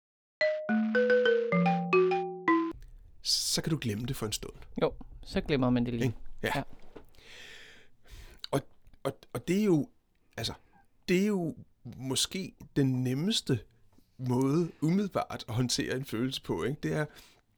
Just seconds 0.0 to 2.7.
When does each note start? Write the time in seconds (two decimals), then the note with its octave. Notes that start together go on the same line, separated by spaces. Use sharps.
0.41 D#5
0.69 A3
0.95 B4
1.10 B4
1.26 A#4
1.52 F3
1.66 G5
1.93 F#4
2.11 G5
2.48 E4